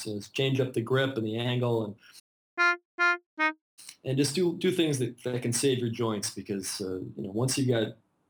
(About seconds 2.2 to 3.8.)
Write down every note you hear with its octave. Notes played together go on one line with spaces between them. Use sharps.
F4
F4
D#4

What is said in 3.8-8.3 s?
and just do do things that, that can save your joints because uh, you know once you got